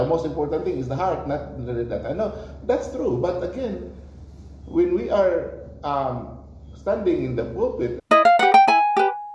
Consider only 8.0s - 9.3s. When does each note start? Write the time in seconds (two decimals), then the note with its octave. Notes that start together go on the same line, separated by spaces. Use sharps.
8.11 E4 D#5
8.25 F5
8.39 G4 B4 F#5
8.54 G5
8.67 E4 G#5
8.97 G4 B4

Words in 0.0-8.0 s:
most important thing is the heart, not that. I know that's true, but again, when we are um, standing in the pulpit